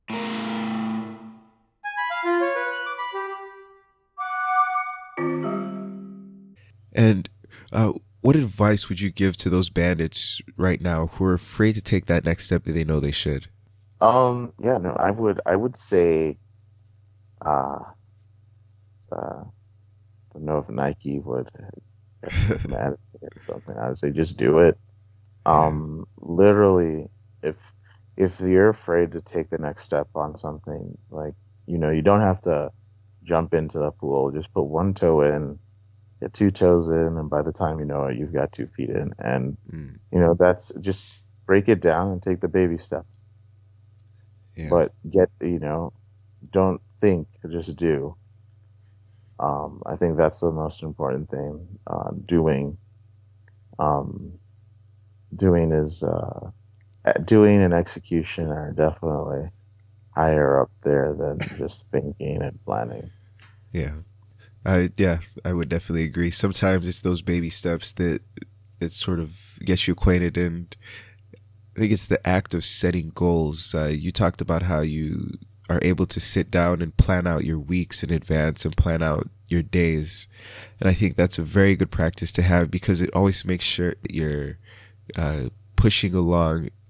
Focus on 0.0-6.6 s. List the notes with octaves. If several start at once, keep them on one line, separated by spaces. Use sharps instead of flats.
A2 A#4
G#5
B5
F5
F4
C#5
B4
F#6
D6
B5
G4
F#5 D6
D#3 C4 F4
G3 G#3 G4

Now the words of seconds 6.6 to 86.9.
And uh, what advice would you give to those bandits right now who are afraid to take that next step that they know they should? Um, yeah, no, I would, I would say, uh, uh don't know if Nike would mad or something. I would say just do it. Um, literally, if if you're afraid to take the next step on something, like you know, you don't have to jump into the pool. Just put one toe in, get two toes in, and by the time you know it, you've got two feet in. And mm. you know, that's just break it down and take the baby steps. Yeah. But get you know, don't think, just do. Um, I think that's the most important thing. Uh, doing, um, doing is uh, doing and execution are definitely higher up there than just thinking and planning. Yeah, I yeah, I would definitely agree. Sometimes it's those baby steps that that sort of gets you acquainted, and I think it's the act of setting goals. Uh, you talked about how you are able to sit down and plan out your weeks in advance and plan out your days. And I think that's a very good practice to have because it always makes sure that you're uh, pushing along.